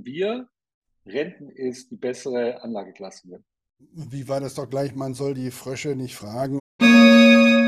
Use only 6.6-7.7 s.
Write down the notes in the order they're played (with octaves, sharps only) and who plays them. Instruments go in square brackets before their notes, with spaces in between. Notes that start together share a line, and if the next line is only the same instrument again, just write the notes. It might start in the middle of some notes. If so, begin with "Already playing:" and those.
[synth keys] A#3 [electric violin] C#5 [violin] D#6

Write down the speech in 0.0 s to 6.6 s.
wir, Renten ist die bessere Anlageklasse. Wie war das doch gleich? Man soll die Frösche nicht fragen,